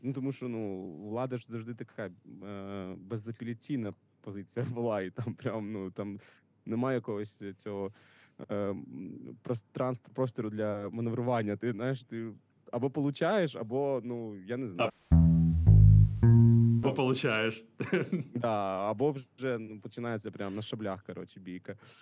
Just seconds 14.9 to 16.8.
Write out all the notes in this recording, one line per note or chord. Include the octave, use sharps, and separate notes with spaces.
E2
G#1
A#2